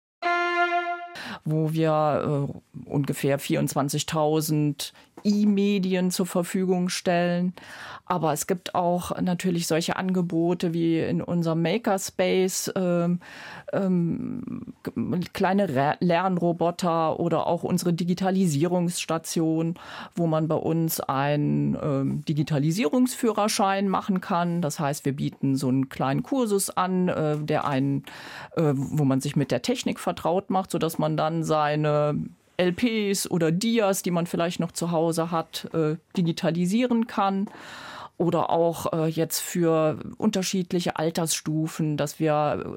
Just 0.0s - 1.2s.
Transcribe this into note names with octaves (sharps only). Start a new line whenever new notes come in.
F4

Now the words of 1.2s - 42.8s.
wo wir äh, ungefähr 24.000 E-Medien zur Verfügung stellen. Aber es gibt auch natürlich solche Angebote wie in unserem Makerspace, ähm, ähm, kleine Lernroboter oder auch unsere Digitalisierungsstation, wo man bei uns einen ähm, Digitalisierungsführerschein machen kann. Das heißt, wir bieten so einen kleinen Kursus an, äh, der einen, äh, wo man sich mit der Technik vertraut macht, sodass man dann seine LPs oder Dias, die man vielleicht noch zu Hause hat, äh, digitalisieren kann oder auch äh, jetzt für unterschiedliche Altersstufen, dass wir